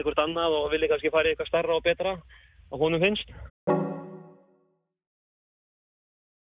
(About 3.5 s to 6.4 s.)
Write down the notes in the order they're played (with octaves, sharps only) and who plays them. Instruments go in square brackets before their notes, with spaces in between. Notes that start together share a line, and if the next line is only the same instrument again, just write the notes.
[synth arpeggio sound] E3 F#3 G3 C#4 F#4